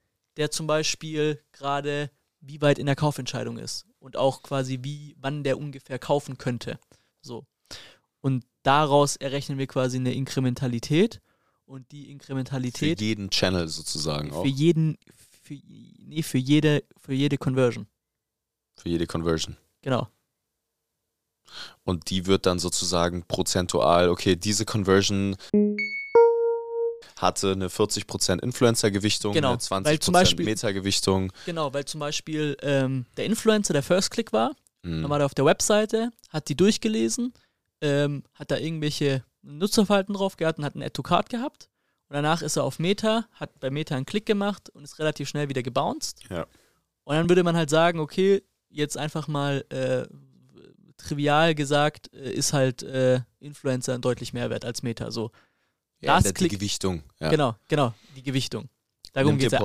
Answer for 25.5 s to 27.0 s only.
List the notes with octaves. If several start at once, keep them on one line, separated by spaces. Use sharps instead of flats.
G#3
C#7
A#4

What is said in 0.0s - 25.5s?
der zum Beispiel gerade wie weit in der Kaufentscheidung ist und auch quasi wie, wann der ungefähr kaufen könnte. So. Und daraus errechnen wir quasi eine Inkrementalität und die Inkrementalität. Für jeden Channel sozusagen für auch. Für jeden, für, nee, für jede, für jede Conversion. Für jede Conversion. Genau. Und die wird dann sozusagen prozentual, okay, diese Conversion